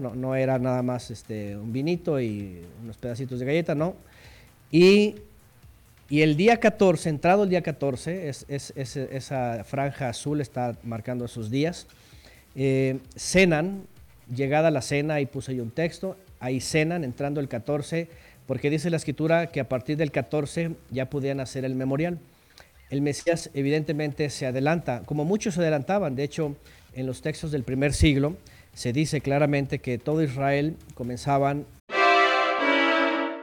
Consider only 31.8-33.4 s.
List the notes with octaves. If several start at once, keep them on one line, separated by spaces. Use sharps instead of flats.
E4 G4 C5 D5 E5 F5
C#4 D4 E4 A#4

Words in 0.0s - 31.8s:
No, no era nada más este, un vinito y unos pedacitos de galleta, no. Y, y el día 14, entrado el día 14, es, es- es- esa franja azul está marcando esos días, eh, cenan, llegada la cena, ahí puse yo un texto, ahí cenan, entrando el 14, porque dice la escritura que a partir del 14 ya podían hacer el memorial. El Mesías evidentemente se adelanta, como muchos se adelantaban, de hecho en los textos del primer siglo se dice claramente que todo Israel comenzaban,